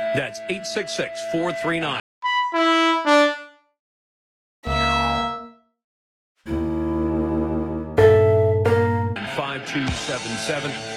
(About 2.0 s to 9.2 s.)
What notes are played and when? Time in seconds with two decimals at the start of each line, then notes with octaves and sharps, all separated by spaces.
2.24 B5
2.54 E4
3.06 D4
4.67 C#2 A#3 E5
6.47 D#2 E4
7.98 G2 A#2 A4 E5
8.65 A#3 A#4